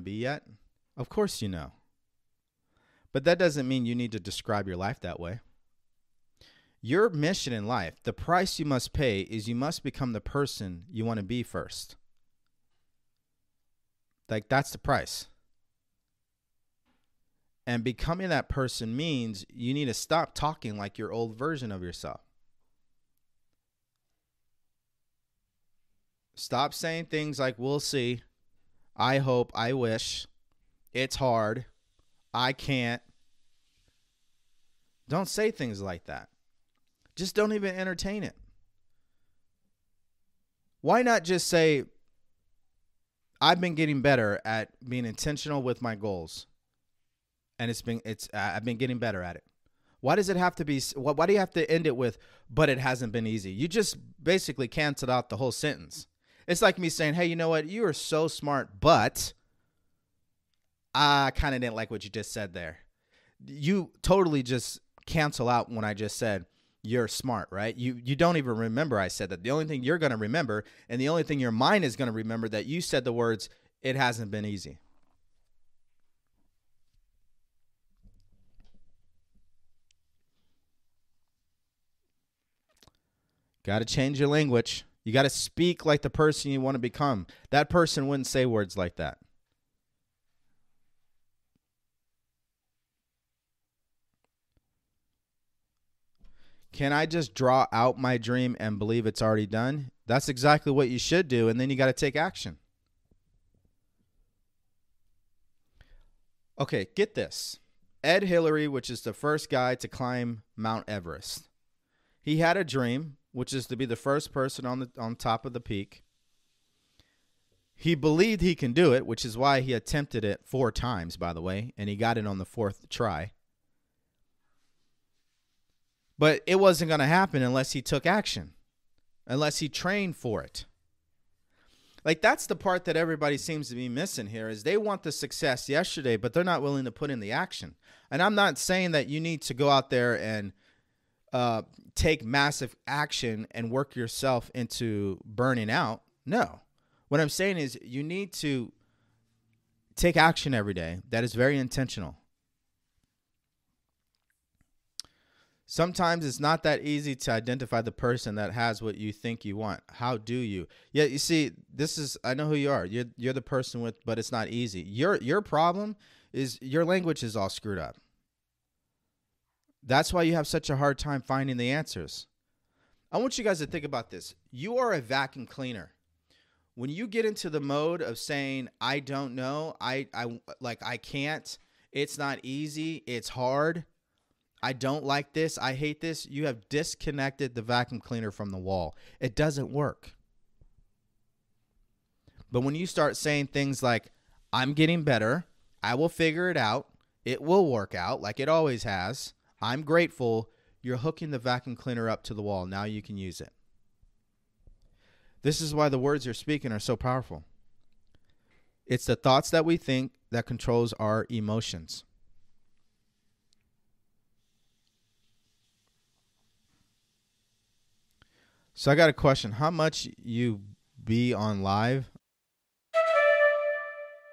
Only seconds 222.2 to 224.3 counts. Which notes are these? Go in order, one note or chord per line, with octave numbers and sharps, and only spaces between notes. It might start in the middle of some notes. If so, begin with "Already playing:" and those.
E5
E5
D5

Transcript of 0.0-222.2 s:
to be yet? Of course you know. But that doesn't mean you need to describe your life that way. Your mission in life, the price you must pay is you must become the person you want to be first. Like, that's the price. And becoming that person means you need to stop talking like your old version of yourself. Stop saying things like, we'll see, I hope, I wish, it's hard, I can't. Don't say things like that. Just don't even entertain it. Why not just say, I've been getting better at being intentional with my goals, and it's been it's uh, I've been getting better at it. Why does it have to be? Why do you have to end it with? But it hasn't been easy. You just basically canceled out the whole sentence. It's like me saying, "Hey, you know what? You are so smart, but I kind of didn't like what you just said there." You totally just cancel out when I just said you're smart, right? You you don't even remember I said that. The only thing you're going to remember and the only thing your mind is going to remember that you said the words it hasn't been easy. Got to change your language. You got to speak like the person you want to become. That person wouldn't say words like that. Can I just draw out my dream and believe it's already done? That's exactly what you should do, and then you got to take action. Okay, get this. Ed Hillary, which is the first guy to climb Mount Everest, he had a dream which is to be the first person on the on top of the peak. He believed he can do it, which is why he attempted it four times, by the way, and he got it on the fourth try. But it wasn't going to happen unless he took action, unless he trained for it. Like that's the part that everybody seems to be missing here is they want the success yesterday, but they're not willing to put in the action. And I'm not saying that you need to go out there and uh, take massive action and work yourself into burning out. No. What I'm saying is you need to take action every day that is very intentional. Sometimes it's not that easy to identify the person that has what you think you want. How do you? Yeah, you see, this is I know who you are. You're you're the person with but it's not easy. Your your problem is your language is all screwed up. That's why you have such a hard time finding the answers. I want you guys to think about this. You are a vacuum cleaner. When you get into the mode of saying I don't know, I I like I can't, it's not easy, it's hard, I don't like this, I hate this, you have disconnected the vacuum cleaner from the wall. It doesn't work. But when you start saying things like I'm getting better, I will figure it out, it will work out like it always has I'm grateful you're hooking the vacuum cleaner up to the wall. Now you can use it. This is why the words you're speaking are so powerful. It's the thoughts that we think that controls our emotions. So I got a question. How much you be on live?